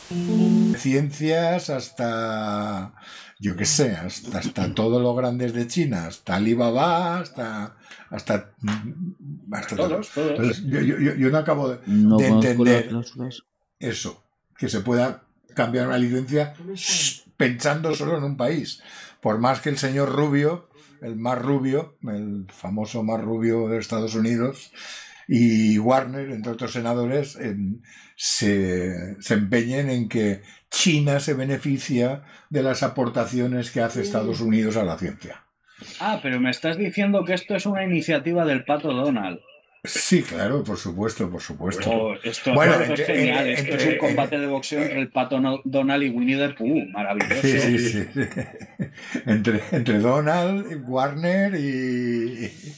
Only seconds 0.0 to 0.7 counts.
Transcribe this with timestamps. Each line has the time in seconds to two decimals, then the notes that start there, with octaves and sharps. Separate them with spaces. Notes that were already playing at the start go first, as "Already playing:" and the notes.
0.11 F3
0.28 A3
0.39 F#3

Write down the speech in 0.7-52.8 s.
Ciencias hasta, yo qué sé, hasta, hasta todos los grandes de China, hasta Alibaba, hasta, hasta, todos, todos. yo, no acabo de, entender eso, que se pueda cambiar una licencia pensando solo en un país por más que el señor Rubio, el más rubio, el famoso más rubio de Estados Unidos, y Warner, entre otros senadores, se, empeñen en que China se beneficia de las aportaciones que hace Estados Unidos a la ciencia. Ah, pero me estás diciendo que esto es una iniciativa del pato Donald. Sí, claro, por supuesto, por supuesto. Oh, esto, bueno, es genial. esto es un combate de boxeo entre el pato Donald y Winnie the Pooh. Maravilloso. Sí, sí, sí. Entre, entre Donald, Warner y,